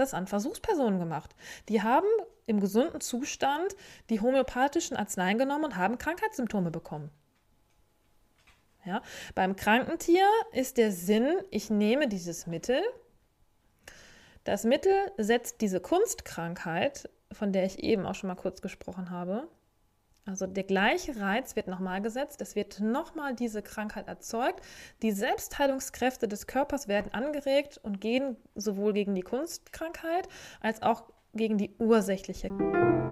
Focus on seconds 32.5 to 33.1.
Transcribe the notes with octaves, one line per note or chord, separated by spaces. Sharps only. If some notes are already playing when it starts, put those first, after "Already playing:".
Already playing: G3
E3 G4
F4
F1
E4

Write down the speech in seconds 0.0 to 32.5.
das an Versuchspersonen gemacht. Die haben im gesunden Zustand die homöopathischen Arzneien genommen und haben Krankheitssymptome bekommen. Ja, beim kranken Tier ist der Sinn, ich nehme dieses Mittel. Das Mittel setzt diese Kunstkrankheit, von der ich eben auch schon mal kurz gesprochen habe, also der gleiche Reiz wird nochmal gesetzt, es wird nochmal diese Krankheit erzeugt. Die Selbstheilungskräfte des Körpers werden angeregt und gehen sowohl gegen die Kunstkrankheit als auch gegen die ursächliche